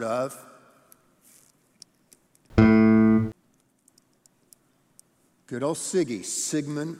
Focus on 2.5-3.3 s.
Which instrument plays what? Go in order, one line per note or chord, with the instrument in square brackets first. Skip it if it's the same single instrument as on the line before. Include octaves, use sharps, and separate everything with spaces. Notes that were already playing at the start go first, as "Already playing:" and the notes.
[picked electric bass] A2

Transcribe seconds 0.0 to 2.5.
of.